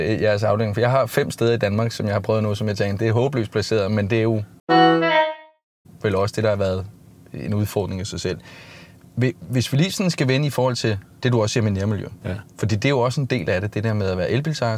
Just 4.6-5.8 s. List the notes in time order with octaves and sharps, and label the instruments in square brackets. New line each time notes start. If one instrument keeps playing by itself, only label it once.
[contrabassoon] E3 [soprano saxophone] F#4
[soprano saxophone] E4
D#4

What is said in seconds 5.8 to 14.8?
vel også det, der har været en udfordring i sig selv. Hvis vi lige sådan skal vende i forhold til det, du også siger med nærmiljø. Ja. Fordi det er jo også en del af det, det der med at være elbilsejer,